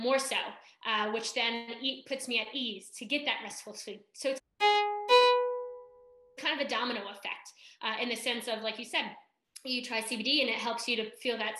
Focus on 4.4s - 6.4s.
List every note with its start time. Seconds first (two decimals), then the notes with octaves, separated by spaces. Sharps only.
4.61 G#4
5.09 B4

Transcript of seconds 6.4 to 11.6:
kind of a domino effect uh, in the sense of, like you said, you try CBD and it helps you to feel that